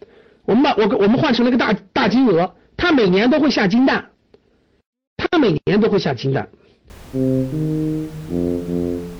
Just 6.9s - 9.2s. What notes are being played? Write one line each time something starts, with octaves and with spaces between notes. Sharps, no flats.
C3
D#3
F2
F2